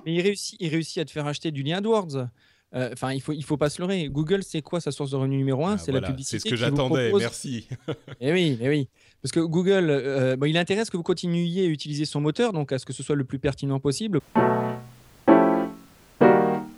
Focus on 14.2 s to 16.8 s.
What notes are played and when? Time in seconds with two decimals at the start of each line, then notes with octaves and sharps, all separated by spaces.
14.35 B2 F#3 A3
15.28 F3 A3 C#4 E4 G4
16.20 D#3 G3 A#3 D#4 F#4